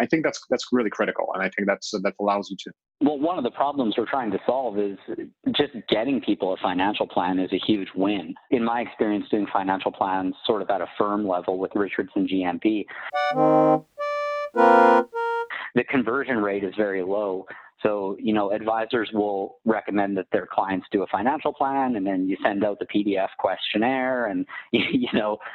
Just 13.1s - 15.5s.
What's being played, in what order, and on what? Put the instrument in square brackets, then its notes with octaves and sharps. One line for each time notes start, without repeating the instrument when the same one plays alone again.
[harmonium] D5 F#5
D#3 C4
D5
A#3 C4 F4 A#4 B4
A#4